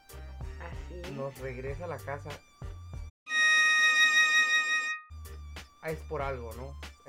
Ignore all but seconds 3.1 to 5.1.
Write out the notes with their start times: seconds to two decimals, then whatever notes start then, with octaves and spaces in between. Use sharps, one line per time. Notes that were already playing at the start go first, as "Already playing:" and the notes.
3.32 D#6 A#6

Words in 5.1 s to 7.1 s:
es por algo, ¿no?